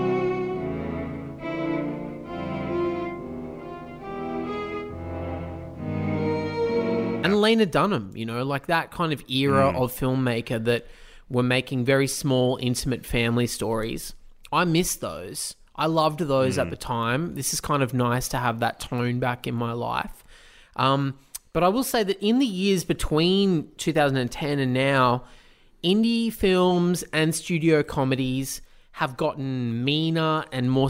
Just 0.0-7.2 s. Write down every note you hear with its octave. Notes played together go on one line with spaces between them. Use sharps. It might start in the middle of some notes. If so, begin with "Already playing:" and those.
Already playing: C3 E3 G3 C4 F#4
E2 C#3 E3 A3
D3 F3 A#3 D4 E4
F2 D3 G3 C4 E4 F4
F4
E2 C3 D#3
F4
E2 B2 G#3 B3 E4 G4
G#4
F2 C3 E3
G2 D#3 G#3 B3 D#4
A#4
A#2 F#3 A3 C#4 E4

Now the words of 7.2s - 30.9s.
and Lena Dunham. You know, like that kind of era of filmmaker that were making very small, intimate family stories. I miss those. I loved those at the time. This is kind of nice to have that tone back in my life. Um, but I will say that in the years between 2010 and now, indie films and studio comedies have gotten meaner and more